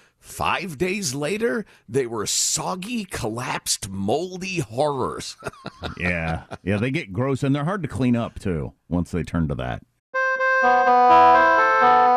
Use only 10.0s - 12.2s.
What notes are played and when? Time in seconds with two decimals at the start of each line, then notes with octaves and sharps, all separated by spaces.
10.14 C5
10.39 C5
10.63 B3
10.86 B3
11.09 E4
11.34 C5
11.57 A4
11.81 B3